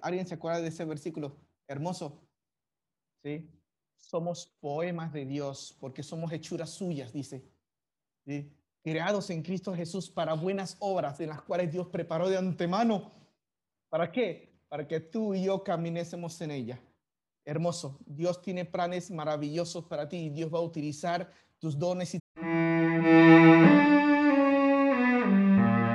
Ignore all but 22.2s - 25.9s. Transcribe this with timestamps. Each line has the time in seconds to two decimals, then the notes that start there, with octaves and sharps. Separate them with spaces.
22.40 E3
23.03 E3
23.66 D4
24.30 C#4
24.93 B3
25.24 G3
25.57 A#2